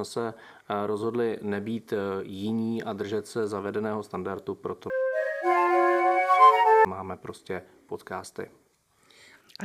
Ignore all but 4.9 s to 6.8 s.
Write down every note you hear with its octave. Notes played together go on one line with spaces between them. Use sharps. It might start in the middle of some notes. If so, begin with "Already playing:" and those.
Already playing: C5
C#5 D#5
F4 F#5
A5
F#4 C#5 F#5
C#5
C#6
A4
C6
A#5
A4 C5 A5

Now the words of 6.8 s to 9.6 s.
máme prostě podcasty. A